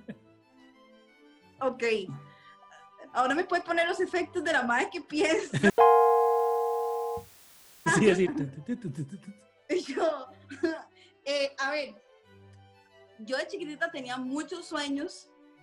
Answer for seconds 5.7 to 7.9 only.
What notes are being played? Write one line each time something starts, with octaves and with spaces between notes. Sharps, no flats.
A#4 F5 F#5 G#5 C6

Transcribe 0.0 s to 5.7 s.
Ok. ahora me puede poner los efectos de la madre que piensa.